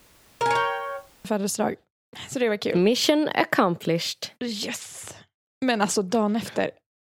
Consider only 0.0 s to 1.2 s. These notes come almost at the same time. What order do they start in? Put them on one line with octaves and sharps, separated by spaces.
A#4 G#5 C#5 G5